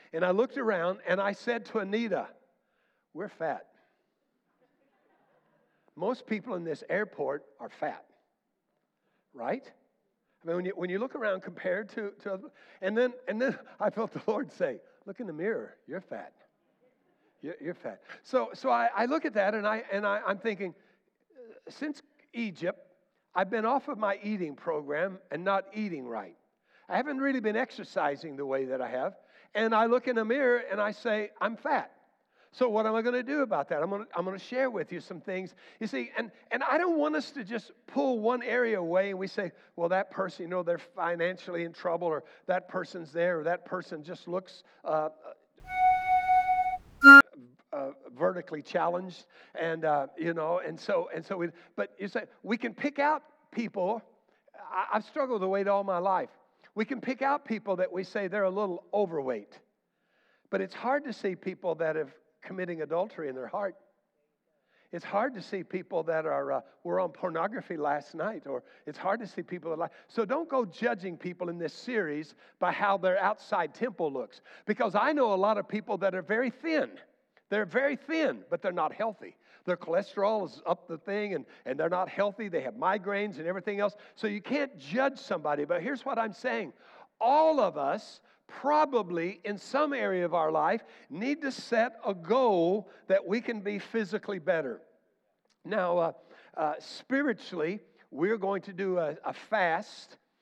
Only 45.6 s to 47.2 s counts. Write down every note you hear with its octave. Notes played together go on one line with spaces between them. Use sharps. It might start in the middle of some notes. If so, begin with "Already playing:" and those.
F#5
C#4 F6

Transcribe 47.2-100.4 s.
uh, vertically challenged. And, uh, you know, and so, and so we, but you say, we can pick out people. I, I've struggled with weight all my life. We can pick out people that we say they're a little overweight, but it's hard to see people that have committing adultery in their heart. It's hard to see people that are uh, were on pornography last night, or it's hard to see people that like. So don't go judging people in this series by how their outside temple looks, because I know a lot of people that are very thin. They're very thin, but they're not healthy. Their cholesterol is up the thing, and, and they're not healthy. They have migraines and everything else. So you can't judge somebody. But here's what I'm saying all of us probably in some area of our life need to set a goal that we can be physically better. Now, uh, uh, spiritually, we're going to do a, a fast